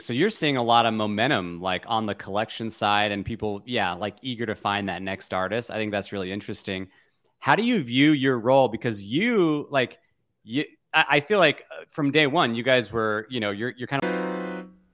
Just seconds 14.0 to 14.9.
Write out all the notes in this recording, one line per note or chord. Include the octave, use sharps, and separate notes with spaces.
F#3 C4 D#4 F4 B4 C5